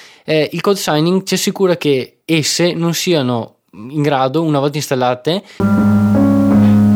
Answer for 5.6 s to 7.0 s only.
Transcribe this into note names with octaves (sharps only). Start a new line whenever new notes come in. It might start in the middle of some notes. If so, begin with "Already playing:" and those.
Already playing: G#2 G3
G#2
C#4
G#2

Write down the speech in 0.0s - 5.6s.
eh, il code signing ci assicura che esse non siano in grado, una volta installate,